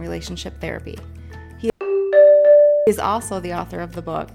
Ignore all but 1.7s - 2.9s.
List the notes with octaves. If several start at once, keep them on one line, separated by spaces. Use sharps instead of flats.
G4
D5
D5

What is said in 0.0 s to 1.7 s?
relationship therapy. He